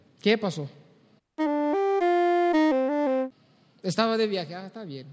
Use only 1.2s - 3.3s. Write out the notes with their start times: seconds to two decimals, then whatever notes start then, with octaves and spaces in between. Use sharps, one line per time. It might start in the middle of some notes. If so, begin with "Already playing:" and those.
1.39 D#4
1.47 D4
1.74 G4
2.00 F4
2.54 D#4
2.72 C4
2.89 D4
3.07 C4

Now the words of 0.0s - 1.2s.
¿Qué pasó?